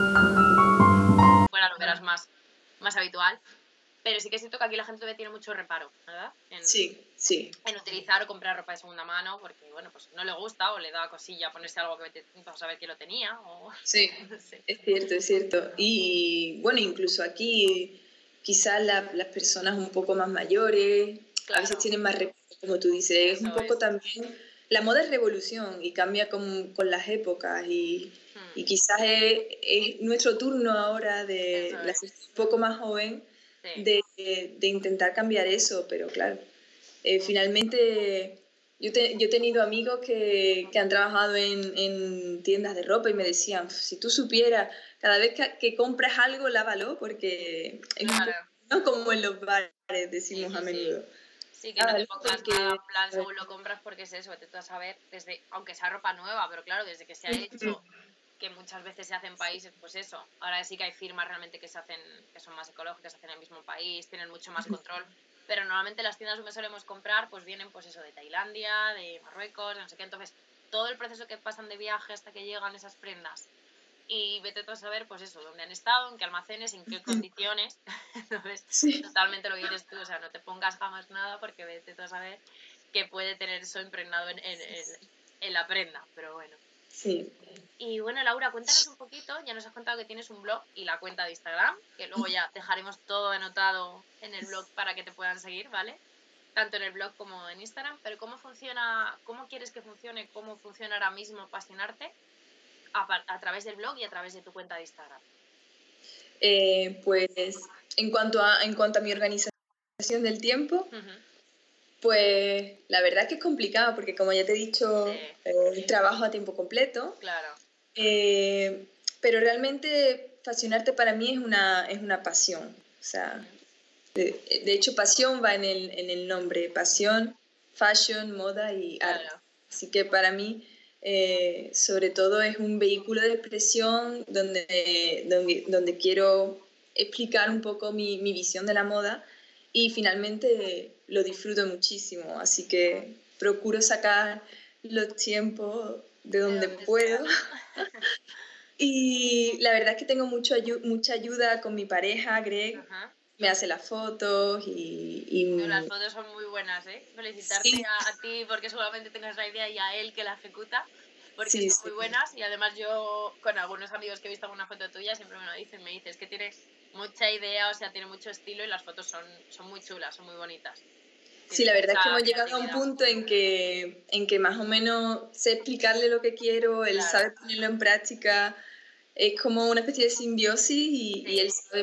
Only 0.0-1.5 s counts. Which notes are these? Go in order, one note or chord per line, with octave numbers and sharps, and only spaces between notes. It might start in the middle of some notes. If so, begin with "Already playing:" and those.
Already playing: G3 F6
F6
G3
E6
G3
C#6
G2 C6
G2
A#5
C6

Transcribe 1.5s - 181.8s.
fuera lo verás más, más habitual, pero sí que siento que aquí la gente todavía tiene mucho reparo, ¿verdad? En, sí, sí. En utilizar o comprar ropa de segunda mano porque, bueno, pues no le gusta o le da cosilla ponerse algo que a saber quién lo tenía. O... Sí, es cierto, es cierto. Y bueno, incluso aquí quizás las personas un poco más mayores a veces tienen más reparo, como tú dices. Es un poco también... La moda es revolución y cambia con, con las épocas y, hmm. y quizás es, es, nuestro turno ahora de la un poco más joven de, de, intentar cambiar eso, pero claro, eh, finalmente yo, yo, he tenido amigos que, que han trabajado en, en, tiendas de ropa y me decían, si tú supieras, cada vez que, que compras algo, lávalo, porque es ¿no? como en los bares decimos a menudo. Sí, que no te pongas nada en plan según lo compras porque es eso, te vas a saber, desde, aunque sea ropa nueva, pero claro, desde que se ha hecho que muchas veces se hacen países, pues eso. Ahora sí que hay firmas realmente que se hacen, que son más ecológicas, se hacen en el mismo país, tienen mucho más control. Pero normalmente las tiendas donde solemos comprar, pues vienen, pues eso, de Tailandia, de Marruecos, de no sé qué. Entonces, todo el proceso que pasan de viaje hasta que llegan esas prendas. Y vete tú a saber, pues eso, dónde han estado, en qué almacenes, en qué condiciones. Entonces, totalmente lo que dices tú, o sea, no te pongas jamás nada porque vete tú a saber que puede tener eso impregnado en, en, en la prenda. Pero bueno. Sí. Y bueno, Laura, cuéntanos un poquito, ya nos has contado que tienes un blog y la cuenta de Instagram, que luego ya dejaremos todo anotado en el blog para que te puedan seguir, ¿vale? Tanto en el blog como en Instagram, pero ¿cómo funciona, cómo quieres que funcione, cómo funciona ahora mismo apasionarte a, través del blog y a través de tu cuenta de Instagram? Eh, pues en cuanto, a, en cuanto a mi organización del tiempo, pues la verdad es que es complicado porque como ya te he dicho, eh, trabajo a tiempo completo. Claro. Eh, pero realmente fascinarte para mí es una, es una pasión. O sea, de, hecho pasión va en el, en el, nombre, pasión, fashion, moda y arte. Así que para mí, eh, sobre todo, es un vehículo de expresión donde, donde, donde quiero explicar un poco mi, mi visión de la moda y finalmente lo disfruto muchísimo, así que procuro sacar los tiempos de donde, puedo. y la verdad es que tengo mucho mucha ayuda con mi pareja, Greg. Me hace las fotos y... Las fotos son muy buenas, ¿eh? Felicitarte a, ti porque seguramente tengas la idea y a él que la ejecuta porque son muy buenas y además yo con algunos amigos que he visto alguna foto tuya siempre me lo dicen, me dices que tienes mucha idea, o sea, tiene mucho estilo y las fotos son, son muy chulas, son muy bonitas. Sí, la verdad es que hemos llegado a un punto en que, en que más o menos sé explicarle lo que quiero, él sabe ponerlo en práctica, es como una especie de simbiosis y, y, él sabe